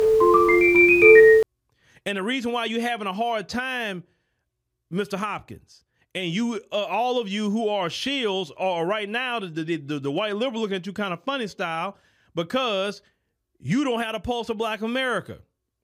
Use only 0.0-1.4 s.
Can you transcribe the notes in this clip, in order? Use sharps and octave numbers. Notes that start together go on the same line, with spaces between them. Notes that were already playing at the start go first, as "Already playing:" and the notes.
Already playing: A4
F4 C6
D6
F4 C7
D7
F4 D7
D#7
A4 D7
A#6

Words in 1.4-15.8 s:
And the reason why you're having a hard time, Mr. Hopkins, and you, uh, all of you who are shields, are right now the, the, the, the white liberal looking at you kind of funny style because you don't have the pulse of Black America.